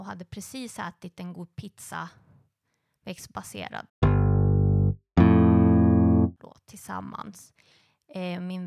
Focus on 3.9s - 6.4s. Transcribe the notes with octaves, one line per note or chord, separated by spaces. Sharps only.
G1
F2 A2